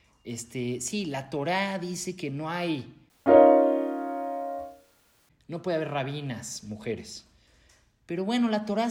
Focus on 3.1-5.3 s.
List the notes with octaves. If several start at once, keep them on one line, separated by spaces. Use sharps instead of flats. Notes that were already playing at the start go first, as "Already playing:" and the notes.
C#4 D#4 F4 A#4 C#5